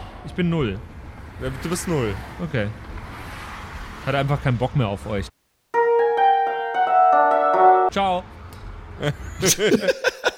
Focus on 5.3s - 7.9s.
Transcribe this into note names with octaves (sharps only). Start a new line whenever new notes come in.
A#4
G#5
G5
F5
F#5
E5
D4
E5
F#3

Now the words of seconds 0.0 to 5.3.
Ich bin null. Ja, Du bist null. Okay. Hat einfach keinen Bock mehr auf euch.